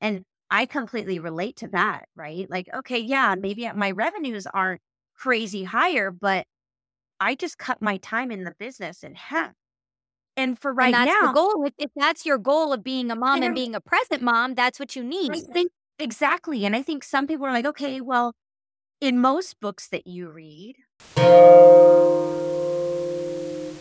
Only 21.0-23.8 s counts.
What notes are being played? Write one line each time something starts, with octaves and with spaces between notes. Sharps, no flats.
D#3 F3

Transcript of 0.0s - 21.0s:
And I completely relate to that, right? Like, okay, yeah, maybe my revenues aren't crazy higher, but I just cut my time in the business in half. And for right and that's now, the goal. If, if, that's your goal of being a mom and being a present mom, that's what you need. Think, Exactly. And I think some people are like, okay, well, in most books that you read,